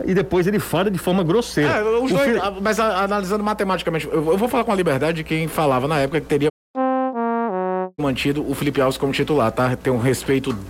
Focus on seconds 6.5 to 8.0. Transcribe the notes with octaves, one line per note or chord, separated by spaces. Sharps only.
C4
A#3
F#3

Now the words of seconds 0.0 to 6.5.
e depois ele falha de forma grosseira. É, os dois, fi... Mas a, analisando matematicamente, eu, eu, vou falar com a liberdade de quem falava na época que teria